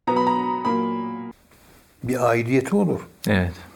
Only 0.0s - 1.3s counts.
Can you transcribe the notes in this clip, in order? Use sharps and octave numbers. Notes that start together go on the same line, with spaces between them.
B2 F#3 B3 A#5
B5
A#5
A#2 F#3 A#3 B5